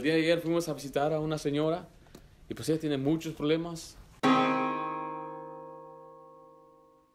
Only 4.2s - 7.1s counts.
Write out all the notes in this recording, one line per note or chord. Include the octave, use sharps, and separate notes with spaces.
D#3 C4 E4 G#4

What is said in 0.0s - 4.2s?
día de ayer fuimos a visitar a una señora y pues ella tiene muchos problemas,